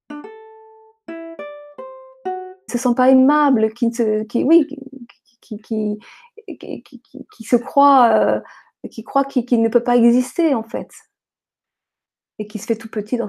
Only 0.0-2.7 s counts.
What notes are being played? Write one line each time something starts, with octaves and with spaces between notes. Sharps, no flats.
D4
A4
E4
D5
C5
F#4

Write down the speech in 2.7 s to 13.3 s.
se sent pas aimable, qui ne se, qui, oui, qui, se croit, euh, qui croit qu'il ne peut pas exister en fait, et qui se fait tout petit dans